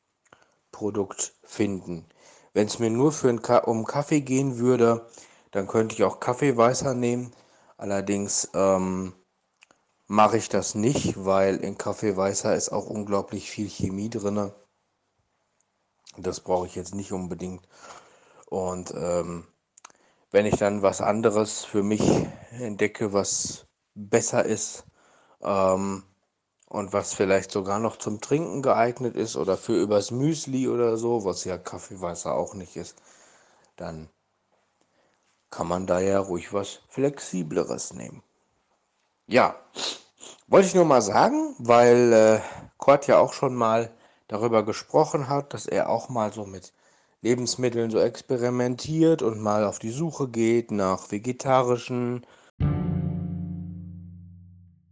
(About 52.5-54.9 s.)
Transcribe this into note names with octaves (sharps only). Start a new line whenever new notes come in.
F#2 D3 F3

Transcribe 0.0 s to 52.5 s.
Produkt finden. Wenn es mir nur für Ka um Kaffee gehen würde, dann könnte ich auch Kaffeeweißer nehmen. Allerdings ähm, mache ich das nicht, weil in Kaffeeweißer ist auch unglaublich viel Chemie drin. Das brauche ich jetzt nicht unbedingt. Und ähm, wenn ich dann was anderes für mich entdecke, was besser ist, ähm, und was vielleicht sogar noch zum Trinken geeignet ist oder für übers Müsli oder so, was ja Kaffeeweißer auch nicht ist, dann kann man da ja ruhig was Flexibleres nehmen. Ja, wollte ich nur mal sagen, weil äh, Kurt ja auch schon mal darüber gesprochen hat, dass er auch mal so mit Lebensmitteln so experimentiert und mal auf die Suche geht nach vegetarischen